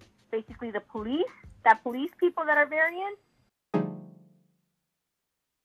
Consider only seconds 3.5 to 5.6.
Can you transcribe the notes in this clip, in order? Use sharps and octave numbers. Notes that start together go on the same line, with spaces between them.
D3 F3 G3 A3 D#4 G#4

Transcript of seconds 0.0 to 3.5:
basically the police that police people that are variants